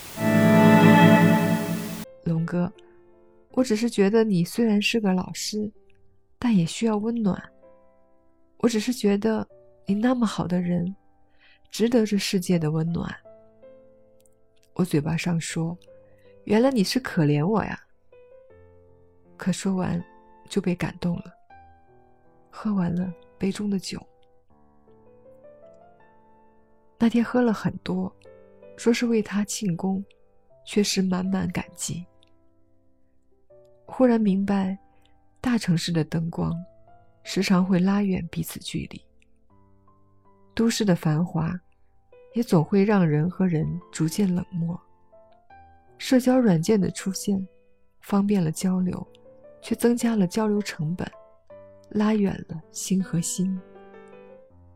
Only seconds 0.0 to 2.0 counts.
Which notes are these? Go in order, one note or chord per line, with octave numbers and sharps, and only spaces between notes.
A2 E3 F3 G#3 D4 E5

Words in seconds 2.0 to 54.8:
龙哥，我只是觉得你虽然是个老师，但也需要温暖。我只是觉得你那么好的人，值得这世界的温暖。”我嘴巴上说：“原来你是可怜我呀。”可说完，就被感动了。喝完了杯中的酒，那天喝了很多，说是为他庆功，却是满满感激。忽然明白，大城市的灯光，时常会拉远彼此距离。都市的繁华。也总会让人和人逐渐冷漠。社交软件的出现，方便了交流，却增加了交流成本，拉远了心和心。